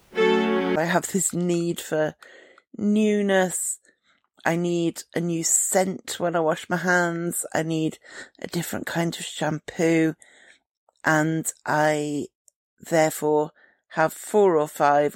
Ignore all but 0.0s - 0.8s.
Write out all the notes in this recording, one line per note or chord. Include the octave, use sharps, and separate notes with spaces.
F#3 A3 C#4 A4